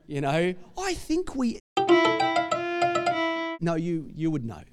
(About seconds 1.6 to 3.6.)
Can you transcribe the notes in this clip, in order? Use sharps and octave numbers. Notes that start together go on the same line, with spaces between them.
G4
E4 F4
A4
E4 G5
F5
F4 E5
F5
E5
F5
E4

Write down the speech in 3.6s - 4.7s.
No, you you would know.